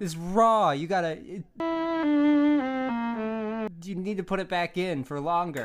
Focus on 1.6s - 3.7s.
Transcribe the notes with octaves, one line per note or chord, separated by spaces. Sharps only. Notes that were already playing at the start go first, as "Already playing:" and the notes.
Already playing: E4
D4
C4
A#3
A3